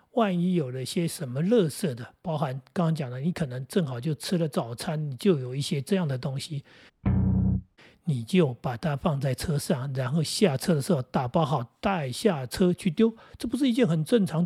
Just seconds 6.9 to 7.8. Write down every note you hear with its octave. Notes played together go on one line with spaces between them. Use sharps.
B1 F#2 G3